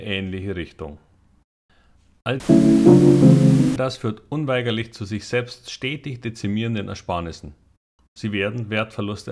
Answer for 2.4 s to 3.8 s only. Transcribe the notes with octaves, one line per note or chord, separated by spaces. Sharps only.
D3 F#3 A3 C#4 E4
C#3 F#3 B3 D4 F4
C#3 E3 G#3 C4
B3 D#4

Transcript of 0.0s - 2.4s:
ähnliche Richtung. All